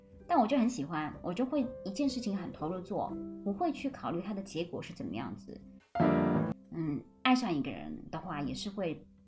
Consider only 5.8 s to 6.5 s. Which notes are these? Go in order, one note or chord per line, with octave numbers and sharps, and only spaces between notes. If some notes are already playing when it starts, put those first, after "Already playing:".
F5
F2 D3 G3 A#3 E5
A2 E3